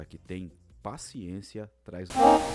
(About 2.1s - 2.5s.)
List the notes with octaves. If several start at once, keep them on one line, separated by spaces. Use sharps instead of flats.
A#3 C4 C#4 D#4